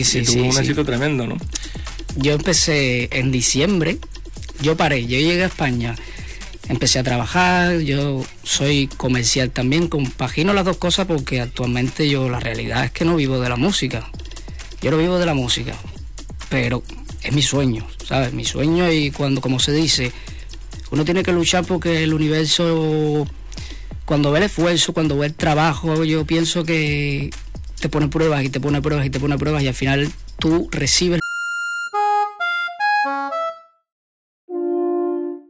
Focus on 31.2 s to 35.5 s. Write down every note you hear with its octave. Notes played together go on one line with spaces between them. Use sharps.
F6
G#4
F5
G#5
C#4
E5
D4 F4